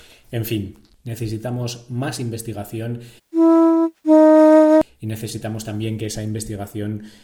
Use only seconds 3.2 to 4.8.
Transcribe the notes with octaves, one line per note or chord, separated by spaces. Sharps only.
E4
D#4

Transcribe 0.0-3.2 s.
En fin, necesitamos más investigación